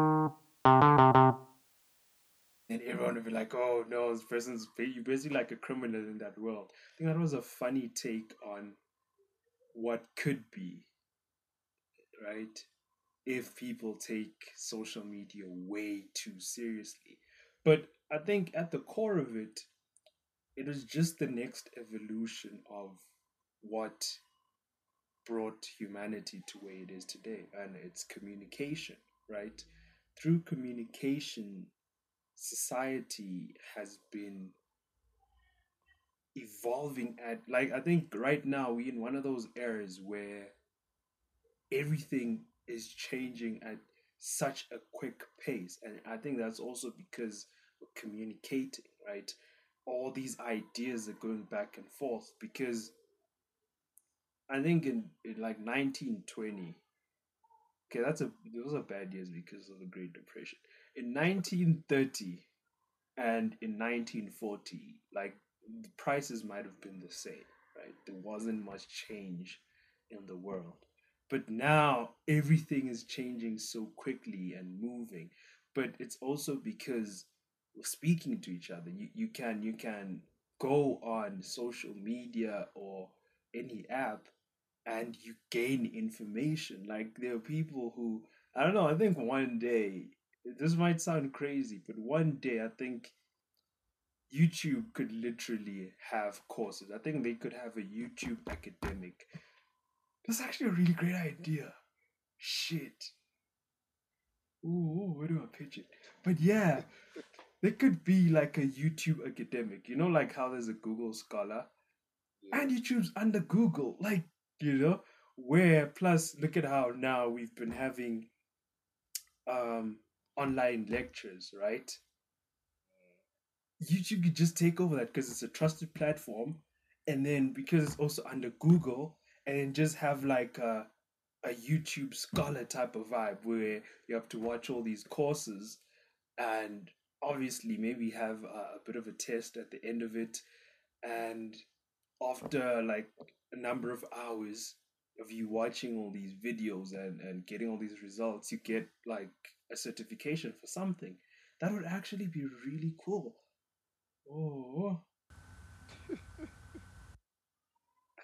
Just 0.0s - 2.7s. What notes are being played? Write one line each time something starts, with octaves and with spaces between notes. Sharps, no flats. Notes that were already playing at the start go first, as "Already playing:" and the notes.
Already playing: D#3
C3
D3
C3
C3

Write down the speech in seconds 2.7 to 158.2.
then everyone would be like, oh no, this person's you basically like a criminal in that world. I think that was a funny take on what could be, right, if people take social media way too seriously. But I think at the core of it, it was just the next evolution of what brought humanity to where it is today and it's communication right through communication society has been evolving at like i think right now we're in one of those eras where everything is changing at such a quick pace and i think that's also because we're communicating right all these ideas are going back and forth because I think in, in like 1920, okay, that's a those are bad years because of the Great Depression. In 1930 and in 1940, like the prices might have been the same, right? There wasn't much change in the world. But now everything is changing so quickly and moving. But it's also because we're speaking to each other. You you can you can go on social media or any app and you gain information. Like there are people who I don't know, I think one day this might sound crazy, but one day I think YouTube could literally have courses. I think they could have a YouTube academic. That's actually a really great idea. Shit. Ooh, where do I pitch it? But yeah, there could be like a YouTube academic. You know, like how there's a Google Scholar, yeah. and YouTube's under Google. Like you know where plus look at how now we've been having um online lectures right? Youtube could just take over that because it's a trusted platform and then because it's also under google and just have like a, a youtube scholar type of vibe where you have to watch all these courses and obviously maybe have a, a bit of a test at the end of it. And after like a number of hours of you watching all these videos and, and getting all these results, you get like a certification for something. That would actually be really cool. Oh. I